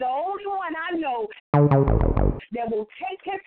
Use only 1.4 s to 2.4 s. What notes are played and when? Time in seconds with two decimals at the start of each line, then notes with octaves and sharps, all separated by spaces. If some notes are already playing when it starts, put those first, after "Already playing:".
1.54 D3
1.71 C#3
1.87 A1
2.00 E1
2.17 G1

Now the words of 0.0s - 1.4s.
the only one I know